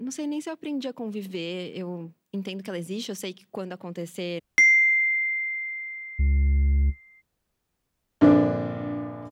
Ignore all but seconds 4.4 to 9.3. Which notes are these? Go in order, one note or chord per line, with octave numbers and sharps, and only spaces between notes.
C7
C#2
A#1 G2 D3 C4 D4